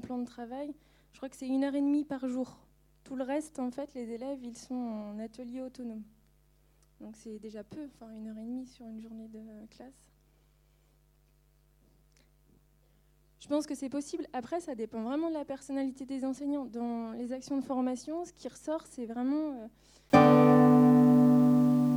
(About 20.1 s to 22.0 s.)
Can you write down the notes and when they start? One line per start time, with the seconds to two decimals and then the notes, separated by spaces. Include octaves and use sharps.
20.13 D3 B3 D5 G5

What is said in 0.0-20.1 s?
plan de travail. Je crois que c'est une heure et demie par jour. Tout le reste, en fait, les élèves, ils sont en atelier autonome. Donc c'est déjà peu, enfin une heure et demie sur une journée de classe. Je pense que c'est possible. Après, ça dépend vraiment de la personnalité des enseignants. Dans les actions de formation, ce qui ressort, c'est vraiment euh,